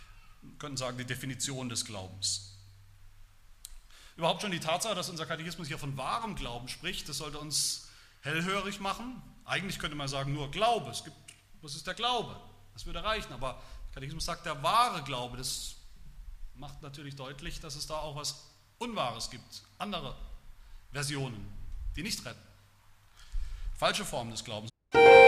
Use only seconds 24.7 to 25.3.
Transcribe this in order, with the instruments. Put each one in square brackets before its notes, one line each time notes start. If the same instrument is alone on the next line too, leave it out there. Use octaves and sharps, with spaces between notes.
[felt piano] A#4 [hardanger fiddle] G5
[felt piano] C5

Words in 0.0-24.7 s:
Wir könnten sagen, die Definition des Glaubens. Überhaupt schon die Tatsache, dass unser Katechismus hier von wahrem Glauben spricht, das sollte uns hellhörig machen. Eigentlich könnte man sagen, nur Glaube. Es gibt, was ist der Glaube? Das würde reichen. Aber der Katechismus sagt, der wahre Glaube, das macht natürlich deutlich, dass es da auch was Unwahres gibt. Andere Versionen, die nicht retten. Falsche Formen des Glaubens.